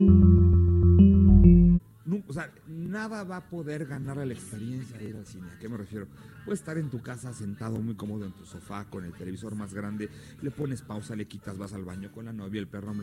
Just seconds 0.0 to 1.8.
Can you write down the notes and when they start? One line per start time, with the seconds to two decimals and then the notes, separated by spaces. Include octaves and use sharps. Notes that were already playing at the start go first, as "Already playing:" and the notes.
Already playing: G3 F4
0.08 F2
0.22 F2
0.38 F2
0.53 F2
0.68 F2
0.83 F2
0.99 G3
1.14 F2
1.29 G1
1.44 F3